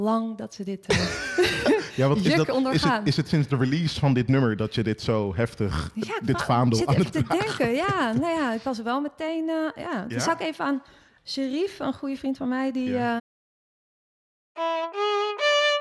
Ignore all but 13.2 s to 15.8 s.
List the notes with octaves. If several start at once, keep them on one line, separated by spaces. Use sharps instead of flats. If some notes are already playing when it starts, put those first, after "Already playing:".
E4
G#4
D5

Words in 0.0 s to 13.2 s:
lang dat ze dit. eh, Ja, wat is, dat, het, is het sinds de release van dit nummer dat je dit zo heftig, Ja, dit vaandel ik zit even te denken. Ja, nou ja, ik was wel meteen. eh, ja, Ja? dus zou ik even aan Sherif, een goede vriend van mij, die, Ja.